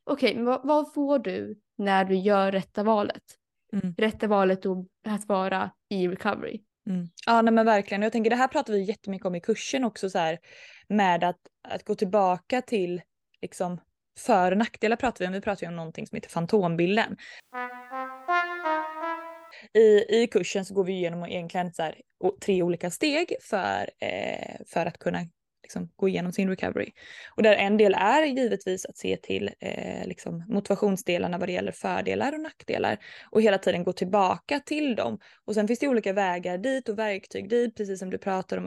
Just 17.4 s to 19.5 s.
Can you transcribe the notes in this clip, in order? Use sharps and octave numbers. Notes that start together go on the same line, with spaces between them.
B3
C4
F4
D#4
E4